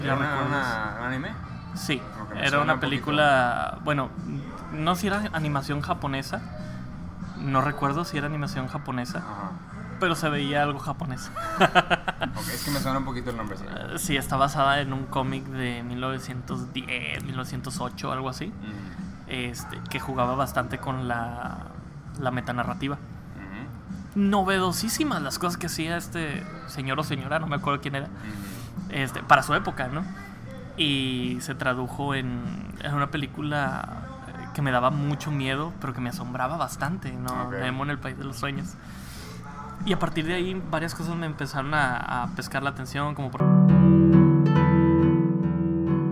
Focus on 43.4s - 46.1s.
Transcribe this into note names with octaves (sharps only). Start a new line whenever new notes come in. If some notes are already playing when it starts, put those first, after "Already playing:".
Already playing: D3 F#3 B3 D5
E2
D3 F#3 B3
A4
E2 B4
D3 F#3 B3
E2
D3 F#3 B3